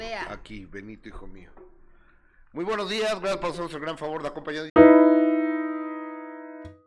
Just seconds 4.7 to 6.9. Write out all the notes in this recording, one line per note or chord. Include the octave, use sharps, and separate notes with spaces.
D#4 E4 B4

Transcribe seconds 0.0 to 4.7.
vea. Aquí, Benito, hijo mío. Muy buenos días, gracias por hacernos el gran favor de acompañarnos.